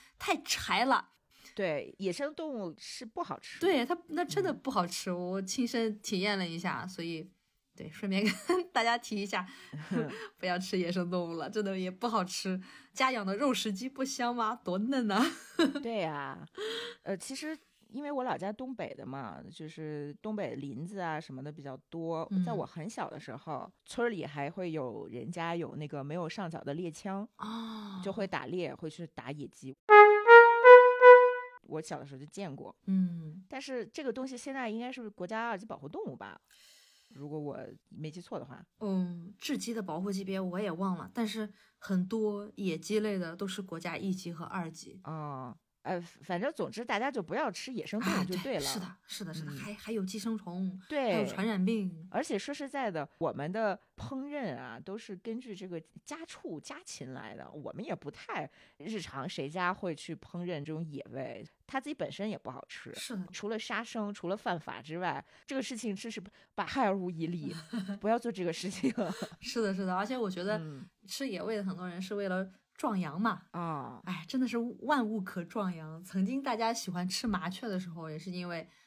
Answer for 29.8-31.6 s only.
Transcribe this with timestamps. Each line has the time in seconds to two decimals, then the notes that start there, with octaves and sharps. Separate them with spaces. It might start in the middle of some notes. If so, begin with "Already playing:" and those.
29.90 G#4
30.27 A#4
30.64 B4
31.02 B4